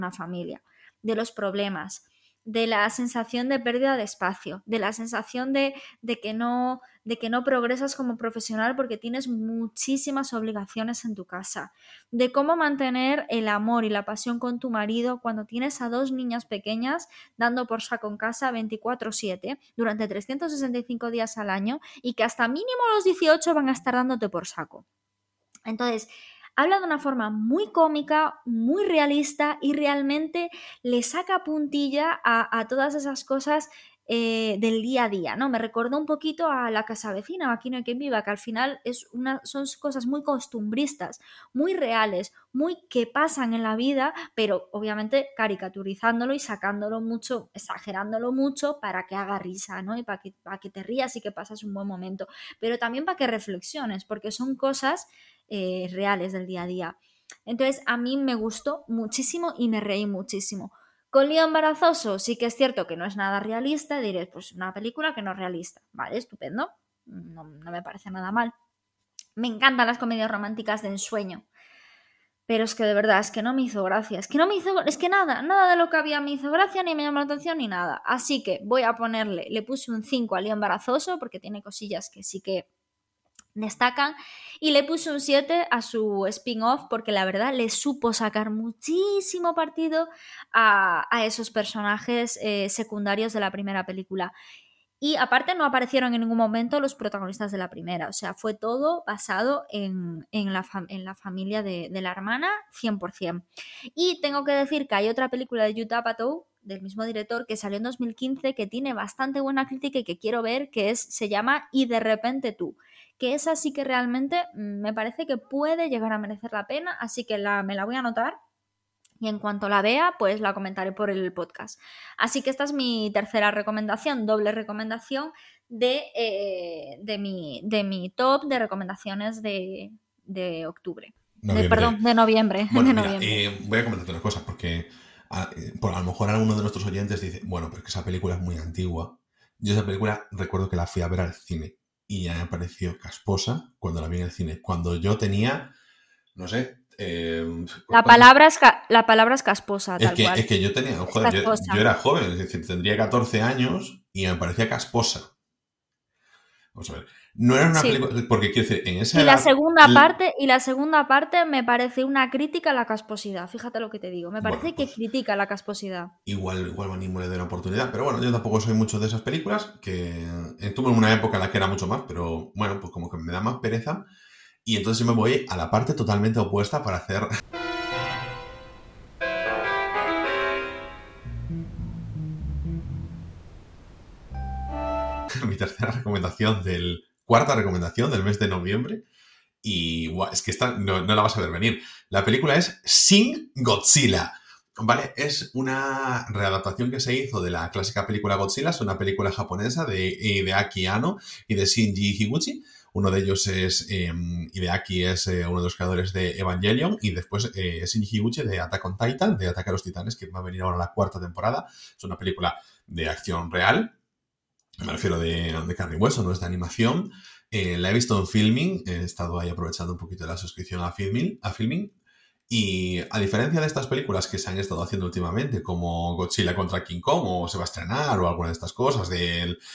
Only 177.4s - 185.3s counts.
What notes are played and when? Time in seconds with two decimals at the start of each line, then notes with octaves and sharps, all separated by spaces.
177.53 E4 F4 A4 B4
177.92 B2 C4 C5
179.21 F#3 E4 B4 C5
179.46 F#2 A2 F3
179.63 E4 G4
179.93 F#3 G#3 B3 C4 G#4
180.06 E4
180.24 C4 C#4 E4 G4 A#4
181.25 A#1
181.50 E3
181.64 G1
181.78 A1
182.15 D#3
182.41 C#2
182.65 E3
182.83 F1
184.31 C2 G5
184.70 D4 E5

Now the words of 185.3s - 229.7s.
mi tercera recomendación del. Cuarta recomendación del mes de noviembre. Y es que esta no, no la vas a ver venir. La película es Sing Godzilla. Vale, es una readaptación que se hizo de la clásica película Godzilla, es una película japonesa de Hideaki Anno y de Shinji Higuchi. Uno de ellos es, eh, Hideaki es eh, uno de los creadores de Evangelion y después eh, Shinji Higuchi de Attack on Titan, de Ataque a los Titanes, que va a venir ahora la cuarta temporada. Es una película de acción real, me refiero de, de carne y hueso, no es de animación. Eh, la he visto en filming, he estado ahí aprovechando un poquito de la suscripción a filming y a diferencia de estas películas que se han estado haciendo últimamente, como Godzilla contra King Kong, o se va a estrenar, o alguna de estas cosas, del,